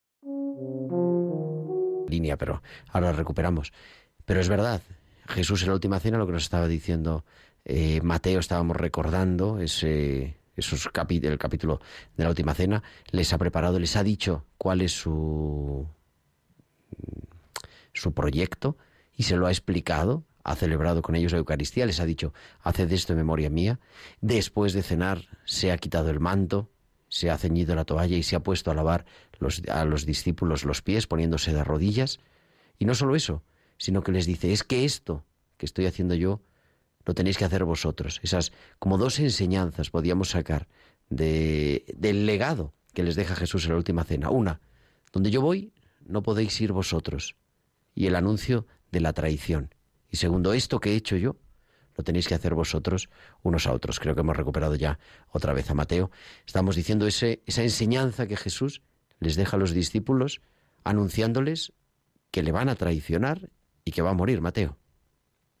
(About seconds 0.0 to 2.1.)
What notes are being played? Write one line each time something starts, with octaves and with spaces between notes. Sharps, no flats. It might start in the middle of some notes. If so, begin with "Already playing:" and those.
C#4
C3
F3
D#3
F#4